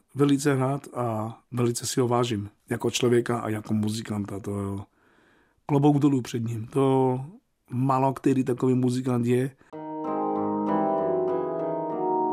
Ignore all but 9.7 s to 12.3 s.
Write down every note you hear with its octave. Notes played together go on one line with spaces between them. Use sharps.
D#3
G#3 C4
G#2
E3 G3 C4
F#2
C#3 E3
D#3
F#3 A#3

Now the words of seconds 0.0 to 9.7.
velice rád a velice si ho vážím. Jako člověka a jako muzikanta. To jo. Klobouk dolů před ním. To málo který takový muzikant je.